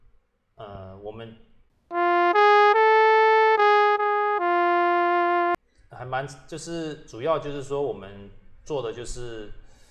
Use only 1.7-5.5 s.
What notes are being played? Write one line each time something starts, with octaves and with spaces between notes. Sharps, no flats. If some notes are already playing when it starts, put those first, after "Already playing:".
F4
G#4
A4
G#4
G#4
F4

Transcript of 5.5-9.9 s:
还蛮就是主要就是说，我们做的就是，